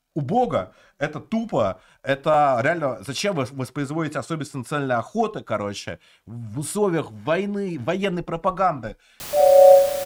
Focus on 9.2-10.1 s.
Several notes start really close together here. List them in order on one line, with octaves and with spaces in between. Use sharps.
D5 F#5 C#5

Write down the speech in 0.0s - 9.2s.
убого, это тупо, это реально, зачем вы воспроизводите особенности национальной охоты, короче, в условиях войны, военной пропаганды.